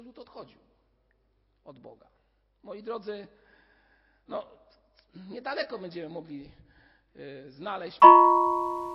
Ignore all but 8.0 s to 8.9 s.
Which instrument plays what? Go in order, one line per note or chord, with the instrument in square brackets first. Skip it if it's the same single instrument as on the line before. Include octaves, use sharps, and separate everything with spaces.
[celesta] F4 D#5 A#5 B5 C#6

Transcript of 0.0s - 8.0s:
lud odchodził od Boga. Moi drodzy, no, niedaleko będziemy mogli e, znaleźć